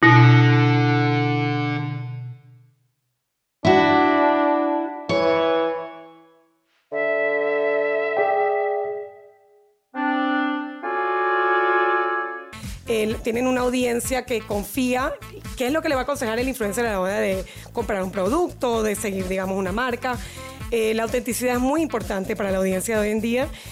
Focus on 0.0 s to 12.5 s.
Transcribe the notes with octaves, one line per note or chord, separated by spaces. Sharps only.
B2 D3 E4
D4 E4 F#4
E3 C#5
D3 E5
G#4 D5 G5
C4 D4
C#4 F4 F#4 A4 D5 G#5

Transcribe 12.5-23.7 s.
Tienen una audiencia que confía. ¿Qué es lo que le va a aconsejar el influencer a la hora de comprar un producto, de seguir, digamos, una marca? Eh, la autenticidad es muy importante para la audiencia de hoy en día